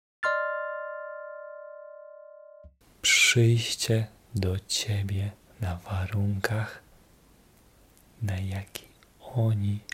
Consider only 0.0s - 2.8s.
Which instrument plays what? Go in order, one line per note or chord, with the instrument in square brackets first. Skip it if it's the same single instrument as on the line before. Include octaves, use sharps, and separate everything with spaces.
[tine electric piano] D5 D#5 C6 F6 A6